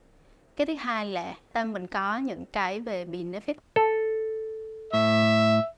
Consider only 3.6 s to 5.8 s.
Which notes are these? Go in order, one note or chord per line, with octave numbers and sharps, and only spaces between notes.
A4
A2 E5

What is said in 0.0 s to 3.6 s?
Cái thứ hai là tâm mình có những cái về benefit.